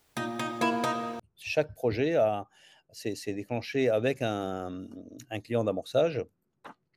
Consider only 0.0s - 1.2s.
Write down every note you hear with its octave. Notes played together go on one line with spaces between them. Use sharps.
A#2 D#4
D#4
A#3 E4
D#4